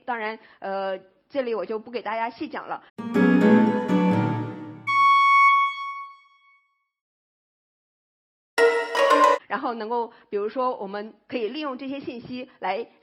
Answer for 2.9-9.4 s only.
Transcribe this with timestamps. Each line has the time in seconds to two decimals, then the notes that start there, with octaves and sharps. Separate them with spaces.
2.98 A#3
3.14 F#3 B3 C#4 G#4 A#4
3.41 B2 E3 G#3 A3 B3
3.67 B4
3.88 F#3 D4 B4 D5
4.09 A#2 D3 D#3
4.87 C#6
8.58 A#4 E5
8.95 C#5 D#5 B5
9.10 D4 C5
9.24 B4